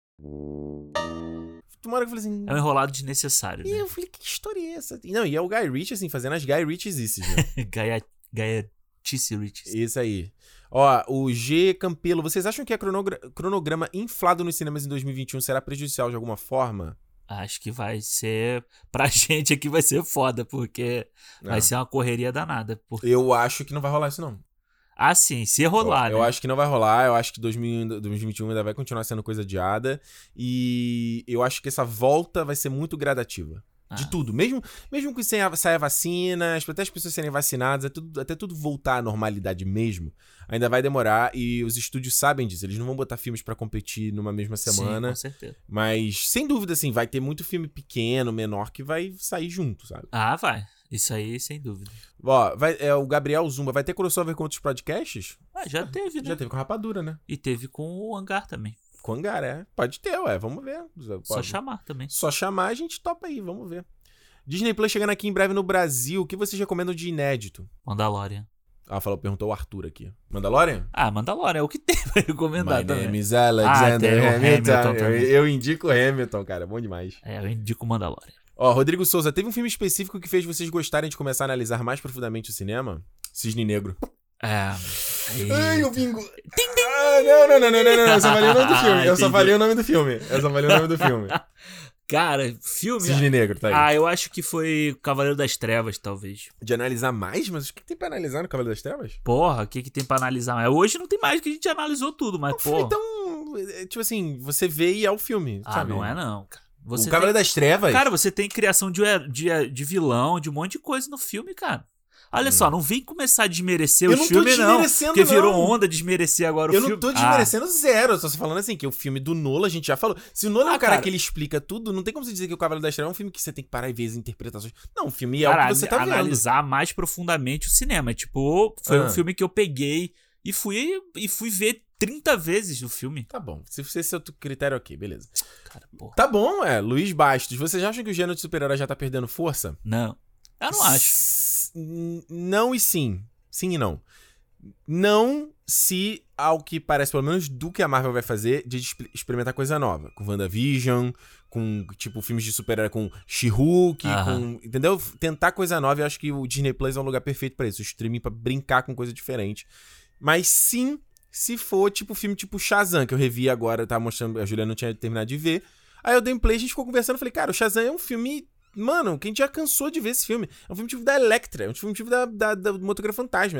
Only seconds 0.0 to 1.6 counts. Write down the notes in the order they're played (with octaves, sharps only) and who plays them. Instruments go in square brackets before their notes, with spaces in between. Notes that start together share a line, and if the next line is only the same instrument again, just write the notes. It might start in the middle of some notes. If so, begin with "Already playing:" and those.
[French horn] D2
[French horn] E2 [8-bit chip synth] D5 D#5 A#5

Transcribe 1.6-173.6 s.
Uma hora que eu falei assim. É um enrolado desnecessário, E né? eu falei, que história é essa? Não, e é o Guy Ritchie, assim, fazendo as Guy Ritchies, né? Gaia, Gaia Tice Riches. Isso aí. Ó, o G Campelo, vocês acham que a cronogra- cronograma inflado nos cinemas em 2021 será prejudicial de alguma forma? Acho que vai ser. Pra gente aqui vai ser foda, porque vai Ah. ser uma correria danada. Porque... Eu acho que não vai rolar isso, não. Ah, sim, se rolar, eu, né? eu acho que não vai rolar. Eu acho que 2000 2021 ainda vai continuar sendo coisa adiada. E eu acho que essa volta vai ser muito gradativa. De Ah. tudo. Mesmo, mesmo que saia saia vacina, até as pessoas serem vacinadas, até tudo, até tudo voltar à normalidade mesmo, ainda vai demorar. E os estúdios sabem disso. Eles não vão botar filmes pra competir numa mesma semana. Sim, com certeza. Mas, sem dúvida, assim, vai ter muito filme pequeno, menor, que vai sair junto, sabe? Ah, vai. Isso aí, sem dúvida. Ó, vai, é, o Gabriel Zumba vai ter crossover com outros podcasts? Ah, já teve, né? Já teve com Rapadura, né? E teve com o Hangar também. Com Hangar, é. Pode ter, ué. Vamos ver. Só Pode. chamar também. Só chamar, a gente topa aí, vamos ver. Disney Plus chegando aqui em breve no Brasil. O que vocês recomendam de inédito? Mandalorian. Ah, falou, perguntou o Arthur aqui. Mandalorian? Ah, Mandalorian é o que tem pra recomendar My também. name is Alexander Ah, Hamilton. Hamilton eu, eu indico o Hamilton, cara. Bom demais. É, eu indico Mandalorian. Ó, Rodrigo Souza, teve um filme específico que fez vocês gostarem de começar a analisar mais profundamente o cinema? Cisne Negro. É. Ai, o bingo. Ah, não, não, não, não, não, não. Eu só falei o nome do filme. Eu só falei o nome do filme. Eu só falei o nome do filme. Cara, filme. Cisne Negro, tá aí. Ah, eu acho que foi Cavaleiro das Trevas, talvez. De analisar mais? Mas o que tem pra analisar no Cavaleiro das Trevas? Porra, o que, que tem pra analisar mais? Hoje não tem mais, que a gente analisou tudo, mas, pô. Então, é, tipo assim, você vê e é o filme, ah, sabe? não é não, cara. o Você Cavaleiro tem... das Trevas? Cara, você tem criação de, de, de vilão, de um monte de coisa no filme, cara. Olha só, não vem começar a desmerecer Hum. Eu o não tô filme, não. desmerecendo, Porque virou não. onda desmerecer agora o eu filme. não tô Ah, desmerecendo zero, eu tô só falando assim, que o filme do Nola a gente já falou. Se o Nola é Ah, um cara, cara. que ele explica tudo, não tem como você dizer que o Cavaleiro das Trevas é um filme que você tem que parar e ver as interpretações. Não, o filme é cara, o que você tá vendo. analisar mais profundamente o cinema. Tipo, foi Ah. um filme que eu peguei e fui, e fui ver 30 vezes o filme. Tá bom, se esse é seu critério, ok, beleza. Cara, porra. Tá bom, é, Luiz Bastos, vocês acham que o gênero de super-herói já tá perdendo força? Não. Eu não acho. Não e sim. Sim e não. Não se, ao que parece, pelo menos do que a Marvel vai fazer, de exp- experimentar coisa nova. Com WandaVision, com, tipo, filmes de super-herói com She-Hulk, com... Entendeu? Tentar coisa nova, eu acho que o Disney Plus é um lugar perfeito pra isso. O streaming pra brincar com coisa diferente. Mas sim, se for, tipo, filme tipo Shazam, que eu revi agora, eu tava mostrando, a Juliana não tinha terminado de ver. Aí eu dei um play, a gente ficou conversando, falei, cara, o Shazam é um filme Mano, que a gente já cansou de ver esse filme. É um filme tipo da Electra, é um filme tipo da, da, da Motogra Fantasma,